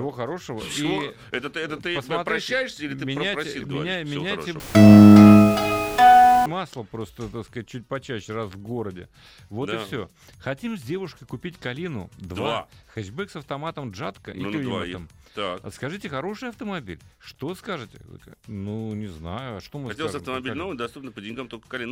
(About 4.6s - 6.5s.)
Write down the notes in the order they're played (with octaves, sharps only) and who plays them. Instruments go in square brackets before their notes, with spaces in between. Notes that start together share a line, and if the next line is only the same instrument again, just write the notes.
[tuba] G#2 [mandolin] E5
[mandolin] G#4
G#4
B3